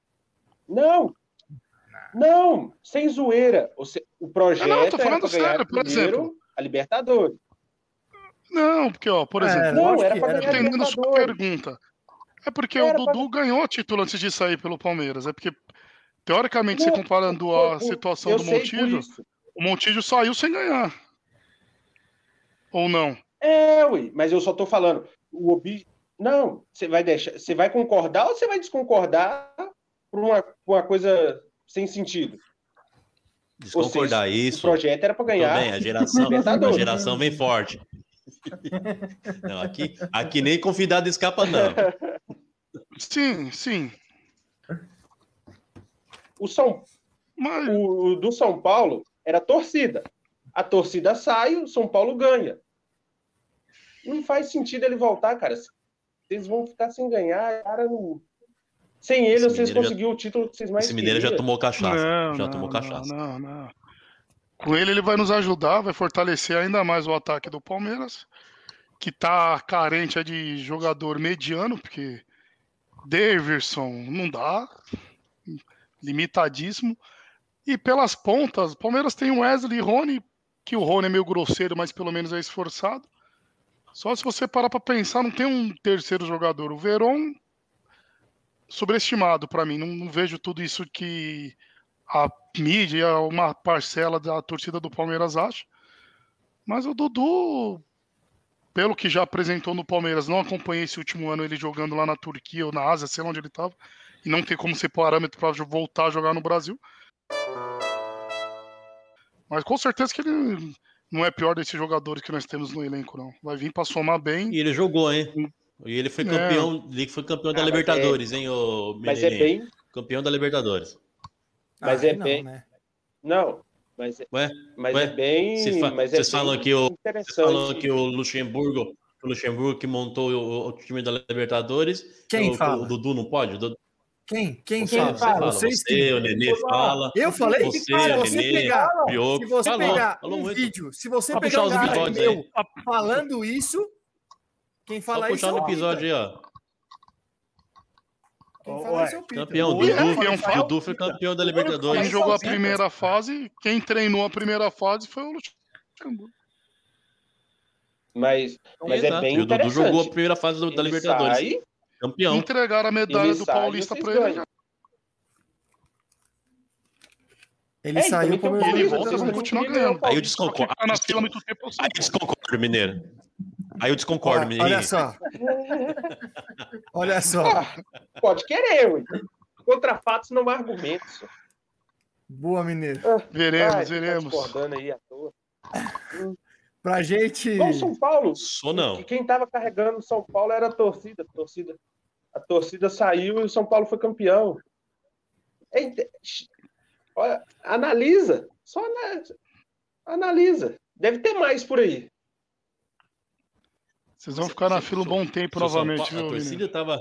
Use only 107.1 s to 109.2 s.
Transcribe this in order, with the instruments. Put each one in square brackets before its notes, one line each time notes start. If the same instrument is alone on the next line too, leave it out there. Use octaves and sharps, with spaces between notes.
[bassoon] A2 [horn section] D5
[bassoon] C3
B2
[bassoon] A2 [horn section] E5
[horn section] E5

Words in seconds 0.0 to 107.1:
Não! Não! Sem zoeira. O, se- o projeto Não, não, tô falando pra sério, por exemplo. a Libertadores. Não, porque, ó, por É, exemplo, Não, lógico era pra era. ganhar entendendo sua Libertadores. pergunta. É porque Era o pra- Dudu ganhou título antes de sair pelo Palmeiras. É porque, teoricamente, você comparando a situação eu do Montijo, o Montijo saiu sem ganhar. Ou não? É, ui, mas eu só tô falando. O obi... Não, você vai deixar. Você vai concordar ou você vai desconcordar por uma, uma coisa sem sentido? Desconcordar O isso. projeto era para ganhar. Também, a geração, a Libertadores. geração vem forte. Não, aqui, aqui nem convidado escapa, não. Sim, sim. O São Mas, o, o do São Paulo era torcida. A torcida sai, o São Paulo ganha. Não faz sentido ele voltar, cara. Vocês vão ficar sem ganhar, cara. Não... Sem ele, Esse vocês mineiro já- conseguiram o título que vocês mais Esse mineiro já tomou cachaça. não, já não, tomou cachaça. Não, não. Com ele, ele vai nos ajudar, vai fortalecer ainda mais o ataque do Palmeiras, que tá carente de jogador mediano, porque Daverson não dá, limitadíssimo. E pelas pontas, o Palmeiras tem o Wesley e Rony, que o Rony é meio grosseiro, mas pelo menos é esforçado. Só se você parar pra pensar, não tem um terceiro jogador. O Veron, sobreestimado pra mim. Não, não vejo tudo isso que a mídia, uma parcela da torcida do Palmeiras acha. Mas o Dudu, pelo que já apresentou no Palmeiras, não acompanhei esse último ano ele jogando lá na Turquia ou na Ásia, sei lá onde ele estava, e não tem como ser parâmetro para voltar a jogar no Brasil.